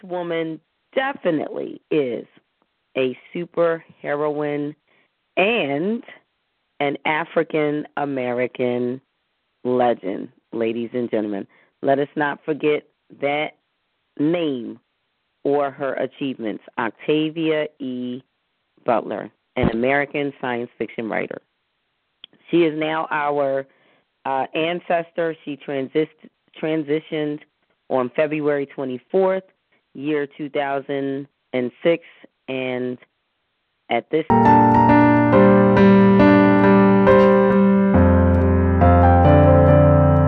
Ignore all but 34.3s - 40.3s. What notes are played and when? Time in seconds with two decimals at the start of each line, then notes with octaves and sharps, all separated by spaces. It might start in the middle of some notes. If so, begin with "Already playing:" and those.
Already playing: A#2 G3 A4 A#4 G5 A#5
34.45 D4 A5
34.74 A#5
34.89 D4
35.32 G3 C5
35.77 G3
36.19 D4
36.64 G3
37.07 G3 C5
37.50 G3
37.94 F2
38.38 G3
38.81 F2 F5
39.03 G5
39.25 D3 D5
39.46 C5
39.68 D3 D5